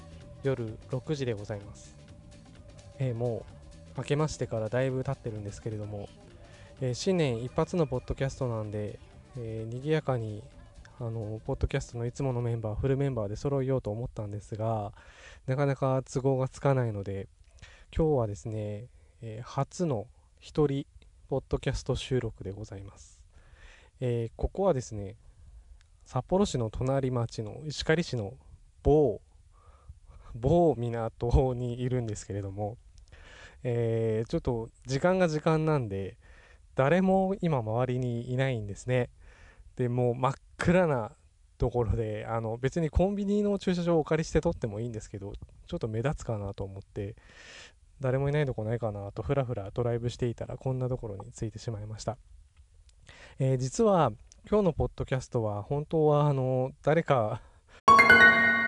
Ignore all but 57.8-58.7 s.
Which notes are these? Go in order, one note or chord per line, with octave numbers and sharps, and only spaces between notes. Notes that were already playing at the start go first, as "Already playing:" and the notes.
C#6
C7
F#6
A#6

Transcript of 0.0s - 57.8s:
夜6時でございます、えもう明けましてからだいぶ経ってるんですけれども、え新年一発のポッドキャストなんで、えー、賑やかにあの、ポッドキャストのいつものメンバー、フルメンバーで揃えようと思ったんですが、なかなか都合がつかないので、今日はですね、えー、初の一人、ポッドキャスト収録でございます。えー、ここはですね、札幌市の隣町の石狩市の某、某港にいるんですけれども、えー、ちょっと時間が時間なんで、誰も今周りにいないんですね。で、もう真っ暗なところで、あの、別にコンビニの駐車場をお借りして撮ってもいいんですけど、ちょっと目立つかなと思って、誰もいないとこないかなとふらふらドライブしていたらこんなところに着いてしまいました。えー、実は今日のポッドキャストは本当はあの、誰か